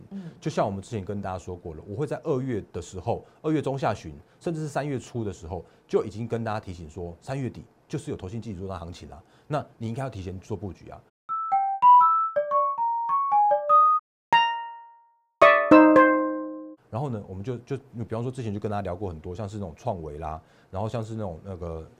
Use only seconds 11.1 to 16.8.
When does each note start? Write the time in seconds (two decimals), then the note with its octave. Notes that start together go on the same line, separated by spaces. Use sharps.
11.29 E6
11.52 G5
11.82 B5
12.01 E6
12.36 D5
12.51 C#6
12.78 A#5
13.09 C#6
13.32 G#5
13.51 D5
13.69 D#6
14.33 A#5
15.42 D5 E5 C#6 D#6
15.71 D#4 C5 E6
15.96 C5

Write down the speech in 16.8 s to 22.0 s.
然后呢，我们就就比方说之前就跟大家聊过很多，像是那种创维啦，然后像是那种那个。